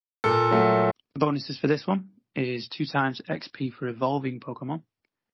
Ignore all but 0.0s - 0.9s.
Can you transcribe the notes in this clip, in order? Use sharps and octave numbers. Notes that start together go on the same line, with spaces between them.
A#2 A4
F#3 A3